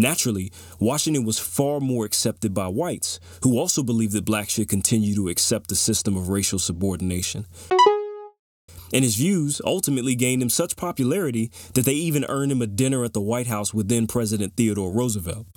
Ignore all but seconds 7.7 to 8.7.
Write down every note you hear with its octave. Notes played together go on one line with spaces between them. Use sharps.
F#4
B5
G#4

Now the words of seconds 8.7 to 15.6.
and his views ultimately gained him such popularity that they even earned him a dinner at the White House with then President Theodore Roosevelt.